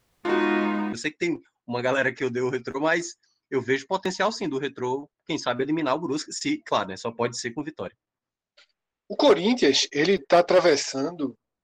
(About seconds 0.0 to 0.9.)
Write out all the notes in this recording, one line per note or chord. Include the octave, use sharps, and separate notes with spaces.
G#3 B3 D#4 F4 F#4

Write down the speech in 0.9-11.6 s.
Eu sei que tem uma galera que odeia o Retrô, mas eu vejo potencial sim do Retrô, quem sabe eliminar o Brusque, se, claro, né, só pode ser com vitória. O Corinthians ele está atravessando